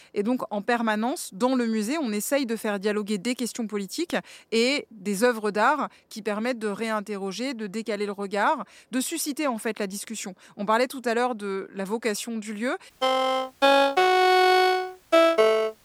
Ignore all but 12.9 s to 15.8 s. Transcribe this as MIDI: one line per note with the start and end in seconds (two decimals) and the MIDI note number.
13.02 13.42 60
13.62 13.89 61
13.97 14.93 66
15.13 15.31 64
15.38 15.67 57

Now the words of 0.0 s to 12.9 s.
Et donc, en permanence, dans le musée, on essaye de faire dialoguer des questions politiques et des œuvres d'art qui permettent de réinterroger, de décaler le regard, de susciter en fait la discussion. On parlait tout à l'heure de la vocation du lieu.